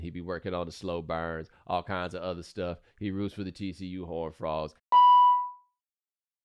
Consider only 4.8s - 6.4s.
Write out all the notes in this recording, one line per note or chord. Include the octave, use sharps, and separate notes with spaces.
B5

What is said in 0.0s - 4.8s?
He be working on the slow burns, all kinds of other stuff. He roots for the TCU Horn Frogs.